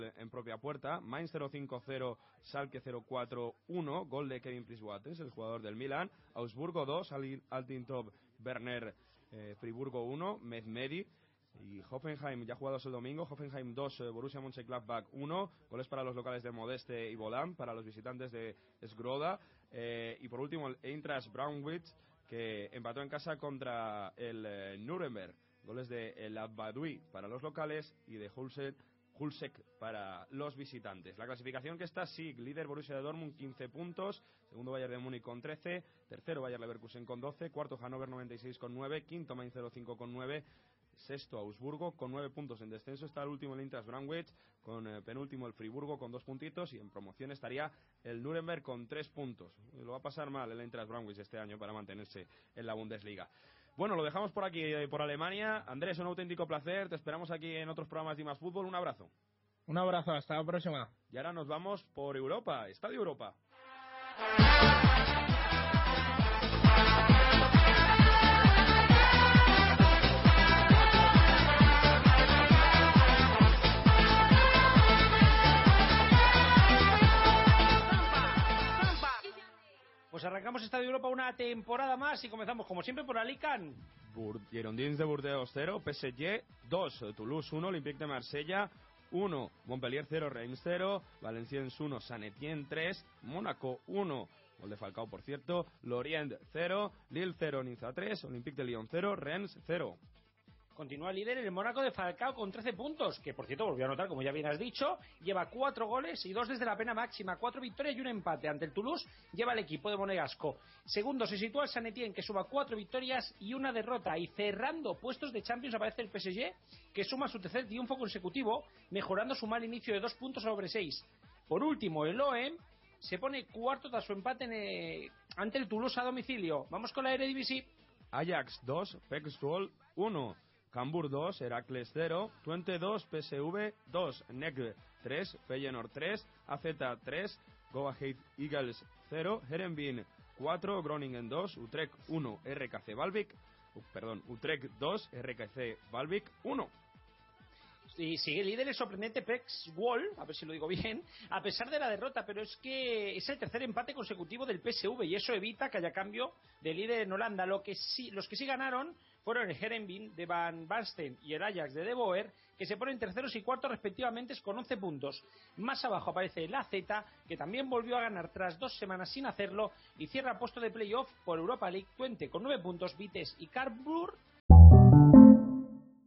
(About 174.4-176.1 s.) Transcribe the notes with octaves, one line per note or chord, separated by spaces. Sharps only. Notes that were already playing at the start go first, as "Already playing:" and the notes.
E2
B2 G3
D3
A3 C4